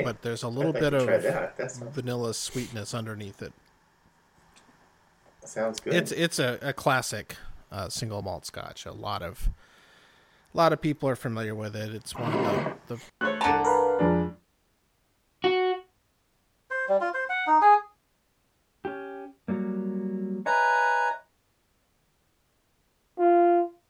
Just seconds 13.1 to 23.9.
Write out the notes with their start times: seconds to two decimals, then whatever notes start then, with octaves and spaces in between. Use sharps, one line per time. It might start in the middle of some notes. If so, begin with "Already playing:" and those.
13.21 A3 C5 C#5 F#6
13.41 C2 D3 F#5 A5 A#5
13.64 A#4 B4 F5
13.99 F2 G#3 D4
15.44 F#4
16.71 C5
16.88 G3
17.01 F4
17.14 C5
17.29 F#5
17.47 D#4
17.61 G#4
18.85 C#4 G4
19.48 F#3 G3 A#3
20.46 B4 C#5 D#5 E5 G#5 A#5
23.19 F4